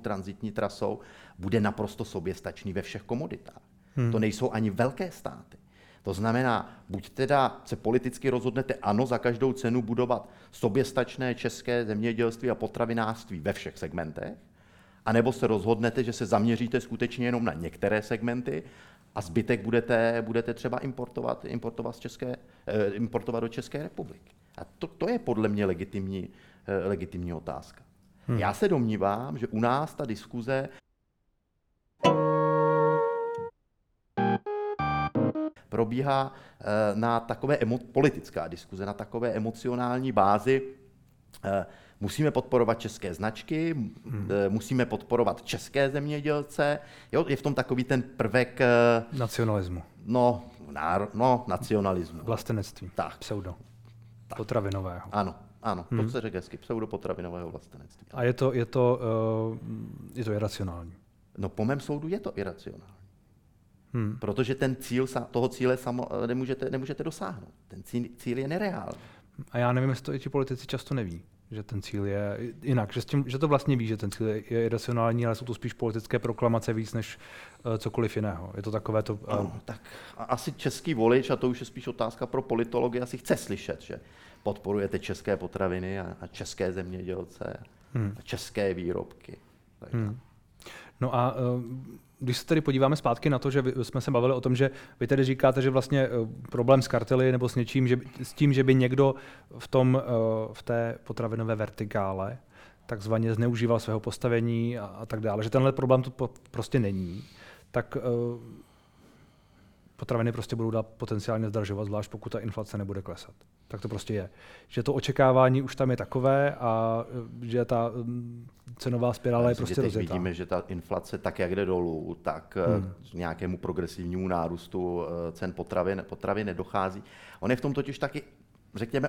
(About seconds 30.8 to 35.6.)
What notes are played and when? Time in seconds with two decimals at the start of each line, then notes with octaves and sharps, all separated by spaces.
32.05 D#3 B3 E4 A#4 B4 C#5
34.18 A#2 G3 G5 G#5
34.46 G#4
34.79 D2 G5 D6
35.15 A2 C#3 A#3 C4 D#4
35.35 D#4